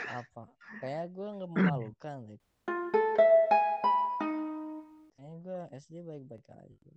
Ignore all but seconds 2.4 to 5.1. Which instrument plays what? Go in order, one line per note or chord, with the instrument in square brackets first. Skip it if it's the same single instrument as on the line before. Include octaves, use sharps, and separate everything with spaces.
[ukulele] F4
A4
E5
G#5
B5
D#4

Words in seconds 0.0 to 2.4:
Apa? Kayak gue nggak memalukan deh.